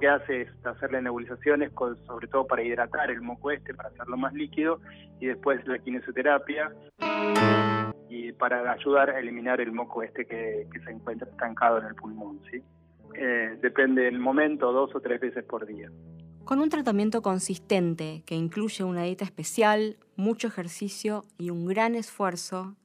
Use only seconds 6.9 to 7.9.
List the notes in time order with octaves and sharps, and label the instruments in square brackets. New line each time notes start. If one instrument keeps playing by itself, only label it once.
[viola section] G#3 [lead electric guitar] D#4 E4
[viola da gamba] A2 [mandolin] A4